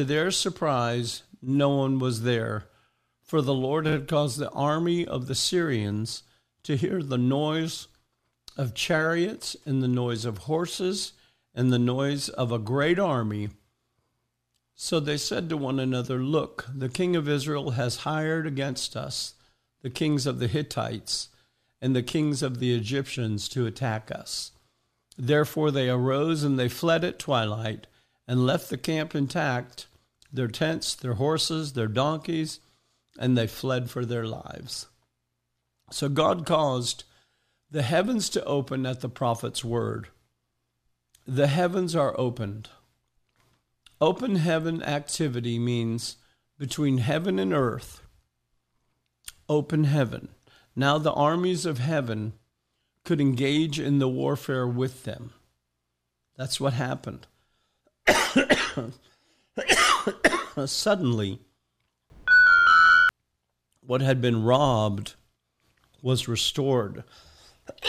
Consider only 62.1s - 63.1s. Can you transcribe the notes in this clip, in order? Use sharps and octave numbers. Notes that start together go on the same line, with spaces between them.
F#6
F6
E6
F6